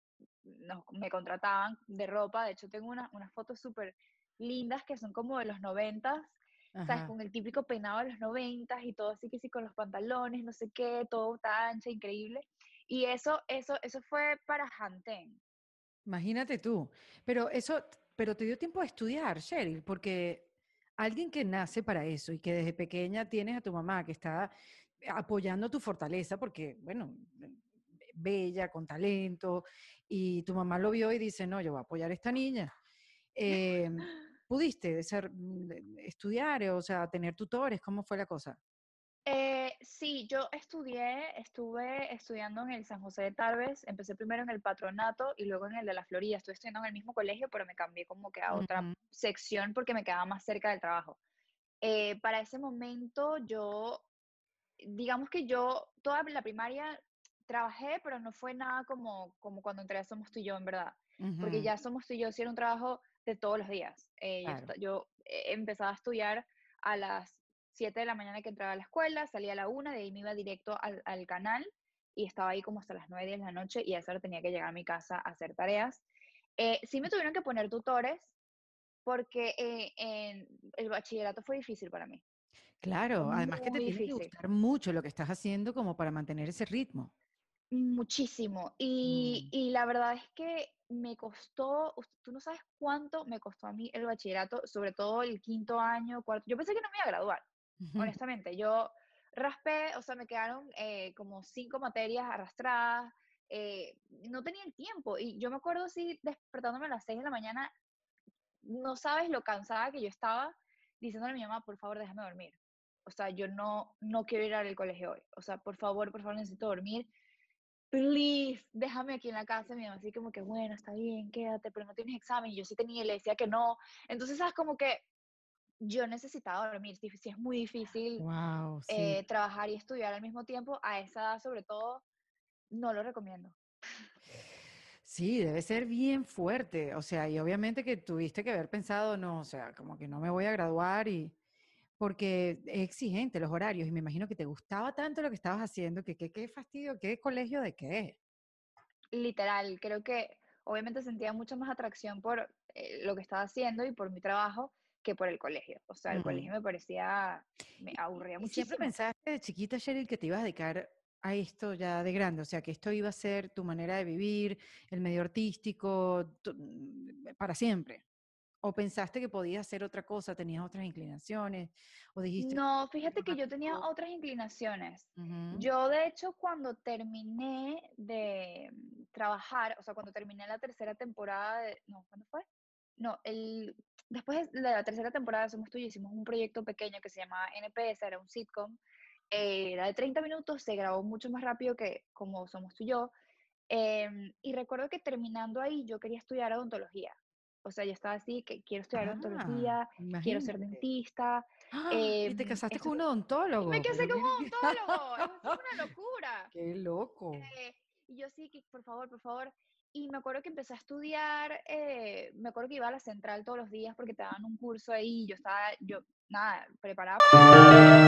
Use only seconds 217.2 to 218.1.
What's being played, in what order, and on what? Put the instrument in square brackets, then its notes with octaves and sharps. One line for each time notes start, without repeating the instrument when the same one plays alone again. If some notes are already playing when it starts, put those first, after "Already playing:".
Already playing: [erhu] D5
[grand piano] D3
D#3
[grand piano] D#3 [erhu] E5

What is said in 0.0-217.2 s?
me contrataban de ropa. De hecho, tengo unas fotos súper lindas que son como de los noventas, ¿sabes? Con el típico peinado de los noventas y todo así que sí, con los pantalones, no sé qué, todo tan ancha, increíble. Y eso, eso, eso fue para Hanten. Imagínate tú. Pero eso, pero te dio tiempo de estudiar, Cheryl, porque alguien que nace para eso y que desde pequeña tienes a tu mamá que está apoyando tu fortaleza, porque, bueno, bella, con talento, y tu mamá lo vio y dice, no, yo voy a apoyar a esta niña. Eh, ¿Pudiste ser, mm, estudiar, o sea, tener tutores? ¿Cómo fue la cosa? Eh, sí, yo estudié, estuve estudiando en el San José de Tarbes, empecé primero en el patronato y luego en el de la Florida. Estuve estudiando en el mismo colegio, pero me cambié como que a otra sección porque me quedaba más cerca del trabajo. Eh, para ese momento yo, digamos que yo toda la primaria trabajé, pero no fue nada como, como cuando entré a Somos tú y yo, en verdad. Porque ya Somos tú y yo sí era un trabajo de todos los días. Eh, yo, yo eh, empezaba a estudiar a las 7 de la mañana que entraba a la escuela, salía a la 1, de ahí me iba directo al, al canal y estaba ahí como hasta las 9 de la noche y a esa hora tenía que llegar a mi casa a hacer tareas. Eh, sí me tuvieron que poner tutores porque eh, el bachillerato fue difícil para mí. Claro, además que te tiene que gustar mucho lo que estás haciendo como para mantener ese ritmo. Muchísimo. Y, mm. y la verdad es que me costó, tú no sabes cuánto me costó a mí el bachillerato, sobre todo el quinto año, cuarto. Yo pensé que no me iba a graduar honestamente. Yo raspé, o sea, me quedaron eh, como cinco materias arrastradas, eh, no tenía el tiempo. Y yo me acuerdo así despertándome a las seis de la mañana, no sabes lo cansada que yo estaba, diciéndole a mi mamá, por favor, déjame dormir. O sea, yo no, no quiero ir al colegio hoy. O sea, por favor, por favor, necesito dormir. Please, déjame aquí en la casa. Mi mamá así como que, bueno, está bien, quédate, pero no tienes examen. Y yo sí tenía y le decía que no. Entonces, ¿sabes? Como que yo necesitaba dormir. Si, es muy difícil eh, trabajar y estudiar al mismo tiempo, a esa edad sobre todo, no lo recomiendo. Sí, debe ser bien fuerte. O sea, y obviamente que tuviste que haber pensado, no, o sea, como que no me voy a graduar y porque es exigente los horarios y me imagino que te gustaba tanto lo que estabas haciendo, que qué fastidio, qué colegio de qué. Literal, creo que obviamente sentía mucha más atracción por eh, lo que estaba haciendo y por mi trabajo, que por el colegio. O sea, el colegio me parecía, me aburría muchísimo. ¿Siempre pensaste de chiquita, Cheryl, que te ibas a dedicar a esto ya de grande? O sea, que esto iba a ser tu manera de vivir, el medio artístico, mm, para siempre. ¿O pensaste que podías hacer otra cosa, tenías otras inclinaciones? ¿O dijiste no, fíjate que yo tenía otras inclinaciones. Yo, de hecho, cuando terminé de mm, trabajar, o sea, cuando terminé la tercera temporada de, no, ¿cuándo fue? No, el, después de la tercera temporada de Somos Tú hicimos un proyecto pequeño que se llamaba NPS, era un sitcom, eh, era de 30 minutos, se grabó mucho más rápido que como Somos Tú y yo, em, y recuerdo que terminando ahí yo quería estudiar odontología. O sea, yo estaba así, que quiero estudiar ah, odontología, quiero ser dentista. ¡Ah! y te em, casaste con un odontólogo. Me casé con un odontólogo, es una locura. Qué loco. Eh, y yo sí, que por favor, por favor, y me acuerdo que empecé a estudiar, eh, me acuerdo que iba a la central todos los días porque te daban un curso ahí y yo estaba, yo, nada, preparada